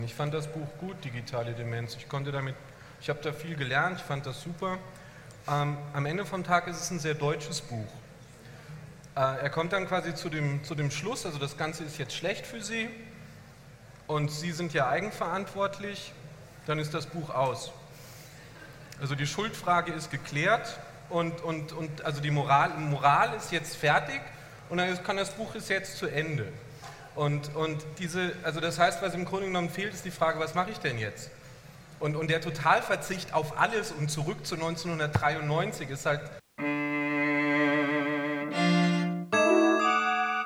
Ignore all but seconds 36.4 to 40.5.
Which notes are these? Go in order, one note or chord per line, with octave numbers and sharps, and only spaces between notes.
D3
F3 D4 F4 F5
A3 D#4 D6 G#6 E7
E4 F#4
F#5 D6 D#6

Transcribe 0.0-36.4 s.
Ich fand das Buch gut, Digitale Demenz. Ich konnte damit, ich habe da viel gelernt, ich fand das super. Ähm, am Ende vom Tag ist es ein sehr deutsches Buch. Äh, er kommt dann quasi zu dem, zu dem Schluss, also das Ganze ist jetzt schlecht für Sie und Sie sind ja eigenverantwortlich dann ist das Buch aus. Also die Schuldfrage ist geklärt und, und, und also die Moral, Moral ist jetzt fertig und dann kann das Buch ist jetzt zu Ende. Und, und diese, also das heißt, was im Grunde genommen fehlt, ist die Frage, was mache ich denn jetzt? Und, und der Totalverzicht auf alles und zurück zu 1993 ist halt,